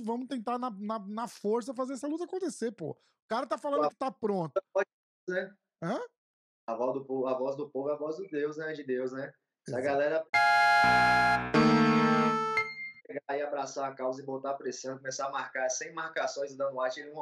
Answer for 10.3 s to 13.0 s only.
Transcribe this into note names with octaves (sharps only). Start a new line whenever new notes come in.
F5 G#5 C7
B1
D#3 A3 A#3 A4
C7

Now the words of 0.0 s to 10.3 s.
Vamos tentar na, na, na força fazer essa luta acontecer, pô. O cara tá falando que tá pronto. Né? Hã? A voz, do, a voz do povo é a voz do Deus, né? De Deus, né? Se a galera